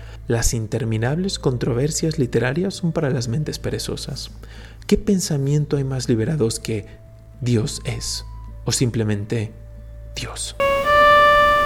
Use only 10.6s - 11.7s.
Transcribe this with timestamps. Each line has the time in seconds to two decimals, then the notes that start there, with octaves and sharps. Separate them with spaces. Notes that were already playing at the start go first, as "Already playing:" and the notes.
Already playing: C#5
10.85 D5